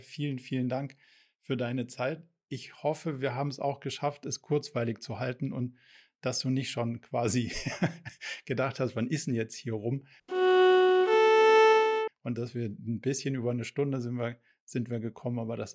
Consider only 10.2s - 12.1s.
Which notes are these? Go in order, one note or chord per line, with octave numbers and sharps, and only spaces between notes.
F#4
A4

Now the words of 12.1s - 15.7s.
Und dass wir ein bisschen über eine Stunde sind wir, sind wir gekommen, aber dass